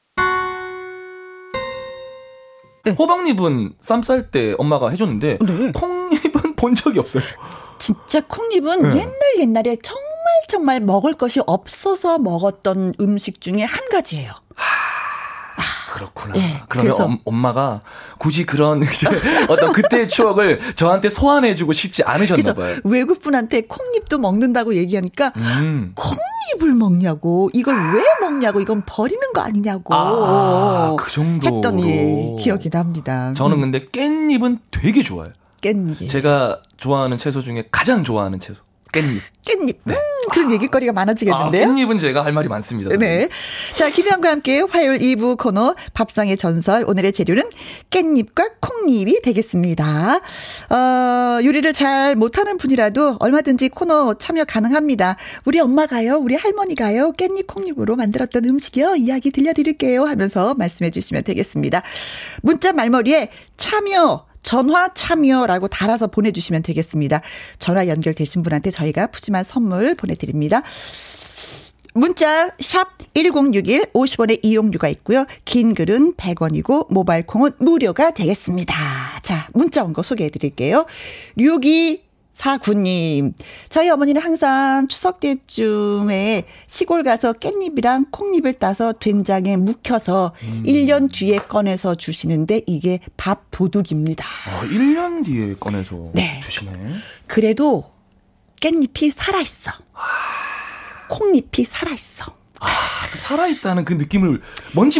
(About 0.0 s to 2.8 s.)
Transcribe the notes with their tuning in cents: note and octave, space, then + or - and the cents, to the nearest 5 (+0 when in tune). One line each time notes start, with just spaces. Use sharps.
F#4 +0 A5 +0 C6 +0
C5 +0 A#5 -5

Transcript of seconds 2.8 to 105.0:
네. 호박잎은 쌈쌀때 엄마가 해줬는데 네. 콩잎은 본 적이 없어요. 진짜 콩잎은 네. 옛날 옛날에 정말 정말 먹을 것이 없어서 먹었던 음식 중에 한 가지예요. 아, 그렇구나. 네, 그러면 엄, 엄마가 굳이 그런 어떤 그때의 추억을 저한테 소환해주고 싶지 않으셨나 봐요. 외국 분한테 콩잎도 먹는다고 얘기하니까 음. 콩잎을 먹냐고 이걸 왜 먹냐고 이건 버리는 거 아니냐고 아, 그 정도 했더니 기억이 납니다. 저는 음. 근데 깻잎은 되게 좋아요. 깻잎. 제가 좋아하는 채소 중에 가장 좋아하는 채소. 깻잎. 깻잎. 네. 음, 그런 얘기거리가 많아지겠는데요. 아, 깻잎은 제가 할 말이 많습니다. 선생님. 네. 자, 김현과 함께 화요일 2부 코너 밥상의 전설. 오늘의 재료는 깻잎과 콩잎이 되겠습니다. 어, 요리를 잘 못하는 분이라도 얼마든지 코너 참여 가능합니다. 우리 엄마가요, 우리 할머니가요, 깻잎 콩잎으로 만들었던 음식이요. 이야기 들려드릴게요. 하면서 말씀해 주시면 되겠습니다. 문자 말머리에 참여 전화 참여라고 달아서 보내주시면 되겠습니다. 전화 연결되신 분한테 저희가 푸짐한 선물 보내드립니다. 문자 샵1061 50원의 이용료가 있고요. 긴 글은 100원이고 모바일 콩은 무료가 되겠습니다. 자, 문자 온거 소개해 드릴게요. 62 사구님, 저희 어머니는 항상 추석 때쯤에 시골 가서 깻잎이랑 콩잎을 따서 된장에 묵혀서 음. 1년 뒤에 꺼내서 주시는데 이게 밥 도둑입니다. 아, 1년 뒤에 꺼내서 네. 주시네. 그래도 깻잎이 살아있어. 아. 콩잎이 살아있어. 아, 그 살아있다는 그 느낌을 뭔지